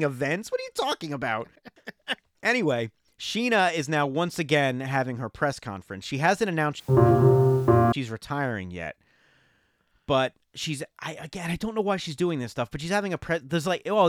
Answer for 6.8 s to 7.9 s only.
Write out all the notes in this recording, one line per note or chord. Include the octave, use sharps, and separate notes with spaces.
C3
A#2
C3
C3
A#2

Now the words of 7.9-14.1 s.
she's retiring yet but she's I again I don't know why she's doing this stuff, but she's having a pre. There's like oh